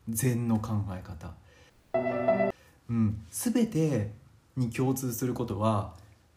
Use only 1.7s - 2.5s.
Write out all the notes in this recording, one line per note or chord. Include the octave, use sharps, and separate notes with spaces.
B2 E5
D5
G3 E5